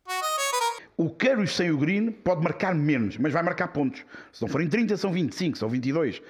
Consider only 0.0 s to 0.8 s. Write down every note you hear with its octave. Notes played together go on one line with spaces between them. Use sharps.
F#4
D#5
C#5
B4
A#4